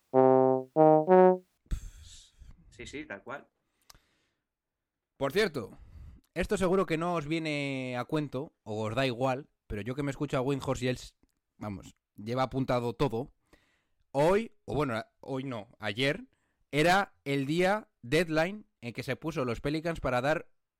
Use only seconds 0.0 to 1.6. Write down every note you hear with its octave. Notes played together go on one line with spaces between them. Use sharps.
C3
D#3
F#3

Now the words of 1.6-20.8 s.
Sí, sí, tal cual. Por cierto, esto seguro que no os viene a cuento, o os da igual, pero yo que me escucho a Windhorst y él, vamos, lleva apuntado todo. Hoy, o bueno, hoy no, ayer, era el día deadline en que se puso los Pelicans para dar